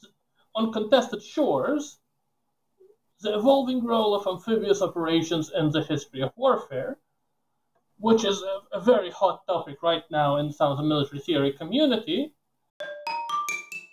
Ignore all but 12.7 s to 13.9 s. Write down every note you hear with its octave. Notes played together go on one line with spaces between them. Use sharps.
D5
A#5
D6
D7
E7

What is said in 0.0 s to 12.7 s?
on contested shores the evolving role of amphibious operations in the history of warfare, which is a, a, very hot topic right now in some of the military theory community.